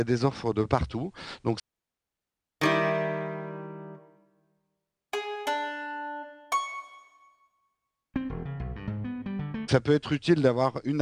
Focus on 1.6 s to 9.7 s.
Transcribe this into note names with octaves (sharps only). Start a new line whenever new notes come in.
D#3 G3 E4
G#4
D4
C#6
C4
E1
C#3
B1
G2
G#2
B3
G3
D3
A3